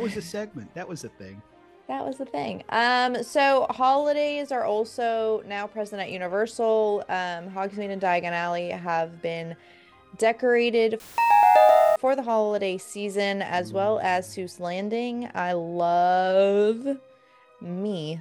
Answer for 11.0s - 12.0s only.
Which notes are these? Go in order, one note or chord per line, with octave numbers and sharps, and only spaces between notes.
A#5
G#5
F#5
D#5
E5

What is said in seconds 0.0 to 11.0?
was a segment. That was a thing that was the thing. Um, so holidays are also now present at Universal. Um, Hogsmeade and Diagon Alley have been decorated